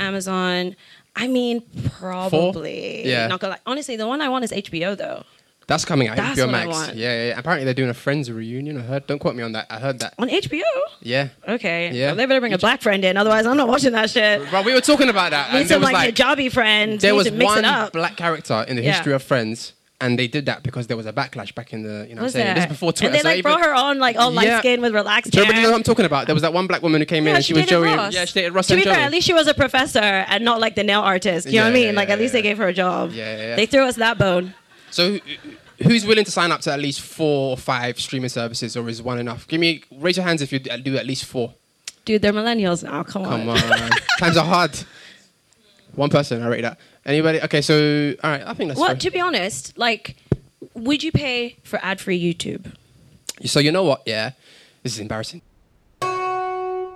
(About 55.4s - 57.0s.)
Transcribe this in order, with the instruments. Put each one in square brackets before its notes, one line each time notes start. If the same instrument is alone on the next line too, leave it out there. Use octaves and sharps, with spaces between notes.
[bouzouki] F#4